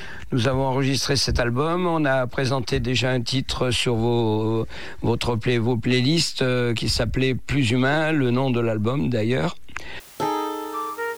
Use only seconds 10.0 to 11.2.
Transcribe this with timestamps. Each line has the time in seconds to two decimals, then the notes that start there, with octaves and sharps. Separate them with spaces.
10.20 D#4 G#4 A4 G5
10.73 D6
10.96 A#4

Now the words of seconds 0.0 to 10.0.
Nous avons enregistré cet album. On a présenté déjà un titre sur vos, votre play, vos playlists euh, qui s'appelait Plus humain, le nom de l'album d'ailleurs.